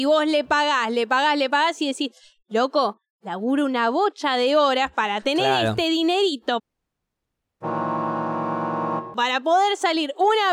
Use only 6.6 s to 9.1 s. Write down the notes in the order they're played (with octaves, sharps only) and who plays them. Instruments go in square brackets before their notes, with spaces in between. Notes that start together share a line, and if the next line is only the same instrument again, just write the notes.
[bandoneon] A#2 D#3 E3 F#3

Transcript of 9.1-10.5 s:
para poder salir una